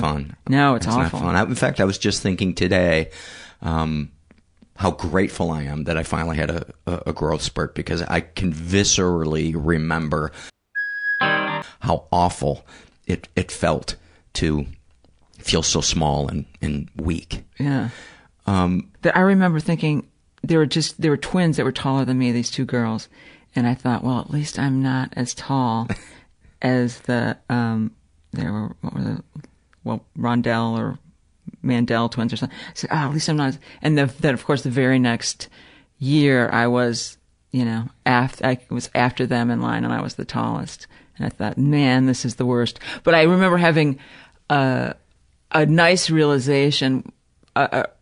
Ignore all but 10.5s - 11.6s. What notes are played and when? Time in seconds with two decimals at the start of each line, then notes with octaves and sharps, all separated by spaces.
10.75 G#6
11.21 D#3 G3 C4
11.47 D4 A#5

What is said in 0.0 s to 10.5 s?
fun. No, it's, It's awful. not fun. I, in fact, I was just thinking today um, how grateful I am that I finally had a, a, a growth spurt because I can viscerally remember